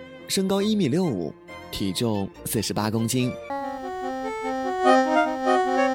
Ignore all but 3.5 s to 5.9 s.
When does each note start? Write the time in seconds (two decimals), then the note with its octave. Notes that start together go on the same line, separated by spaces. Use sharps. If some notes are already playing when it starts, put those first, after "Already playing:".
Already playing: C#4
3.62 C4
3.83 F#4
4.03 C4
4.24 A4
4.44 C4
4.65 F#4
4.85 C4 D#5
5.06 D#4
5.15 F5
5.26 C4
5.46 F#4 D#5
5.66 C4
5.77 C#5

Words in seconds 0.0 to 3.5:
身高一米六五体重四十八公斤